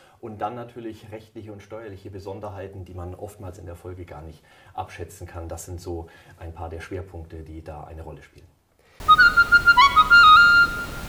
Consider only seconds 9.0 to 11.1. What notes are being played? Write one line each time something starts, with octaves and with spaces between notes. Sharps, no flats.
D#6
F#6
F6
F6
F6
F6
B5
C#6
D#6
F6
D#6
F6